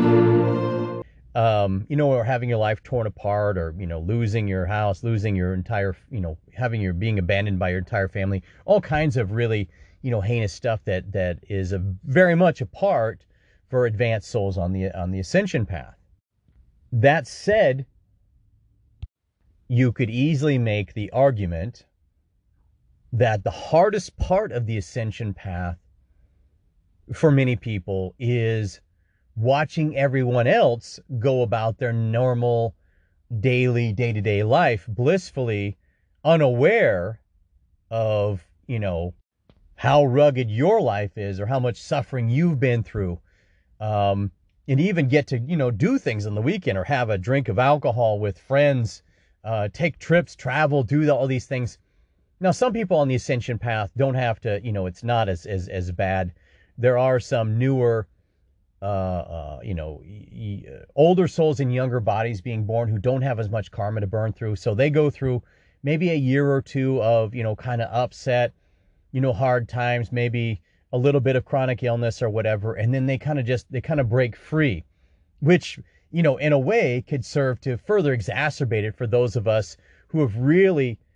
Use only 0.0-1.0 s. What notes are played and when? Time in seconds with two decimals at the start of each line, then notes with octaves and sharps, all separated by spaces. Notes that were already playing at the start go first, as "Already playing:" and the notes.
Already playing: A#2 F3 A#3 D4 F4 A4
0.43 C5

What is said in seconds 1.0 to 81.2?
um, you know, or having your life torn apart, or you know, losing your house, losing your entire, you know, having your being abandoned by your entire family, all kinds of really, you know, heinous stuff that that is a, very much a part for advanced souls on the on the ascension path. That said, you could easily make the argument that the hardest part of the ascension path for many people is watching everyone else go about their normal daily day-to-day life blissfully unaware of you know how rugged your life is or how much suffering you've been through. Um, and even get to you know do things on the weekend or have a drink of alcohol with friends uh, take trips travel do all these things. Now some people on the ascension path don't have to you know it's not as as, as bad. There are some newer uh, uh, you know, uh, older souls in younger bodies being born who don't have as much karma to burn through. So they go through maybe a year or two of, you know, kind of upset, you know, hard times, maybe a little bit of chronic illness or whatever. And then they kind of just, they kind of break free, which, you know, in a way could serve to further exacerbate it for those of us who have really